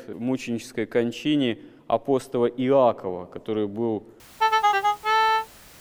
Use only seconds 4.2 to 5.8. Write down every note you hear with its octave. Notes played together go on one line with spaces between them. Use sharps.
A4
A4
G#4
G4
G#4
A4